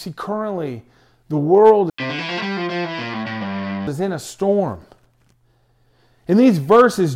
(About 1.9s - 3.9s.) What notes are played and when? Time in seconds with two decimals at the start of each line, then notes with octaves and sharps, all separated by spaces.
2.00 C3
2.09 D3
2.19 E3
2.29 F3
2.37 A3
2.42 G3
2.57 F3
2.70 F3
2.84 E3
2.99 A#2
3.13 A2
3.26 A2
3.41 G2